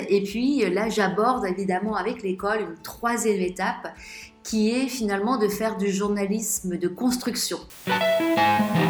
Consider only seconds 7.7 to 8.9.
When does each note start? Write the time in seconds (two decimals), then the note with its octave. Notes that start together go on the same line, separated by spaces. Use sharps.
7.87 F#3 B4 A5
8.01 E5
8.20 E4
8.37 G#3 C5 G#5
8.59 G#3
8.74 E3 F3 D#4 G4